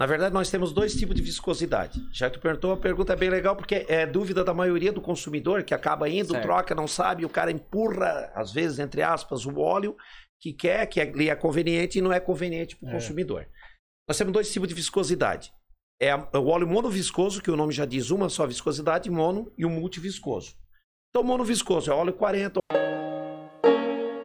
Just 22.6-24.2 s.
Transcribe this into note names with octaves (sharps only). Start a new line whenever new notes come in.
D#3 C#5
A#3 C#4 A#4